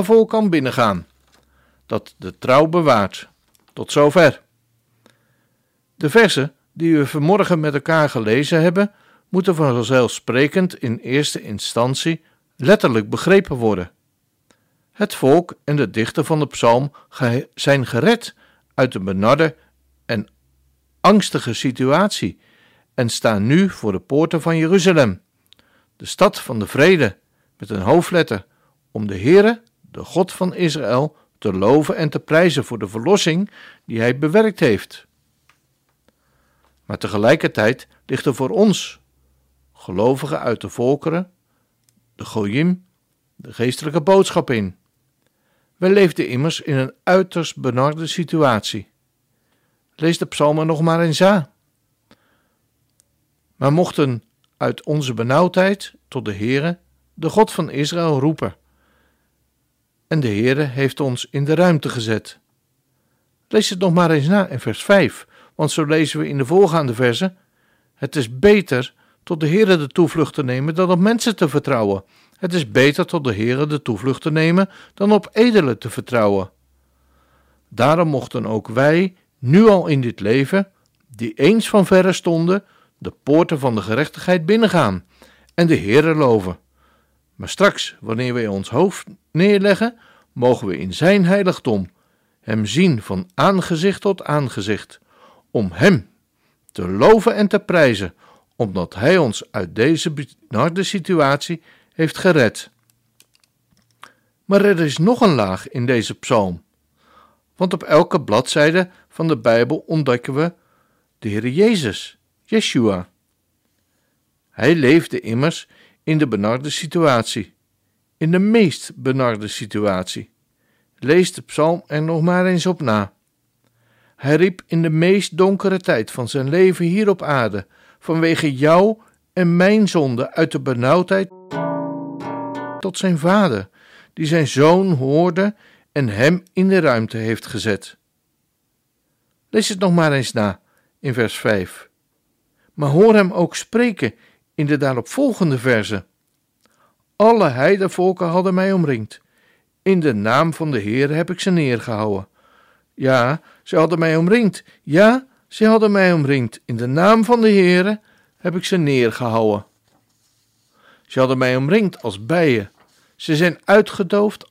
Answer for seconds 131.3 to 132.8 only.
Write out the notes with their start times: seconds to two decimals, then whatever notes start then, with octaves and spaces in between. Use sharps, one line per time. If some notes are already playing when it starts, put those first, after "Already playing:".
Already playing: F#3
131.51 C#3 E3 G3 A#3 B3 D4
132.20 B2 G3 A#3 C#4
132.55 B3 D4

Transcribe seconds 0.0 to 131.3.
volk kan binnengaan, dat de trouw bewaart. Tot zover. De versen die we vanmorgen met elkaar gelezen hebben, moeten vanzelfsprekend in eerste instantie letterlijk begrepen worden. Het volk en de dichter van de psalm zijn gered uit een benarde en angstige situatie en staan nu voor de poorten van Jeruzalem, de stad van de vrede, met een hoofdletter, om de Heere, de God van Israël, te loven en te prijzen voor de verlossing die hij bewerkt heeft. Maar tegelijkertijd ligt er voor ons, gelovigen uit de volkeren, de Goyim, de geestelijke boodschap in. Wij leefden immers in een uiterst benarde situatie. Lees de psalmen nog maar eens aan. Maar mochten uit onze benauwdheid tot de Heere, de God van Israël, roepen en de Heere heeft ons in de ruimte gezet. Lees het nog maar eens na in vers 5, want zo lezen we in de voorgaande versen: Het is beter tot de Heere de toevlucht te nemen dan op mensen te vertrouwen. Het is beter tot de Heere de toevlucht te nemen dan op edelen te vertrouwen. Daarom mochten ook wij, nu al in dit leven, die eens van verre stonden, de poorten van de gerechtigheid binnengaan en de Heere loven. Maar straks, wanneer wij ons hoofd neerleggen, mogen we in Zijn heiligdom Hem zien van aangezicht tot aangezicht, om Hem te loven en te prijzen, omdat Hij ons uit deze benarde situatie heeft gered. Maar er is nog een laag in deze psalm, want op elke bladzijde van de Bijbel ontdekken we de Heer Jezus, Yeshua. Hij leefde immers in de benarde situatie, in de meest benarde situatie. Lees de psalm er nog maar eens op na. Hij riep in de meest donkere tijd van zijn leven hier op aarde, vanwege jou en mijn zonde, uit de benauwdheid